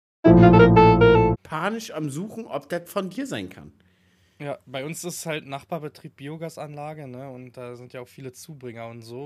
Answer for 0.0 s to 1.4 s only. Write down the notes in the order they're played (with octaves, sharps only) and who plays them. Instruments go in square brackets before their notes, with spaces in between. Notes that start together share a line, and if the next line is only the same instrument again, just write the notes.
[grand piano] A#1 A2 F3 [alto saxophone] E4
[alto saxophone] F4
A4
A#4
A4
A#4
A4